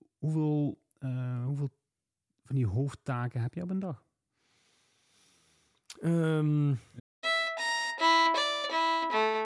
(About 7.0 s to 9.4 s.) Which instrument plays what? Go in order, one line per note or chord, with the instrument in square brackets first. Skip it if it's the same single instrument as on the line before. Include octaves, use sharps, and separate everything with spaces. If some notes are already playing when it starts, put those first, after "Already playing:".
[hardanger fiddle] E5
A#5
E4
D5
E4
A3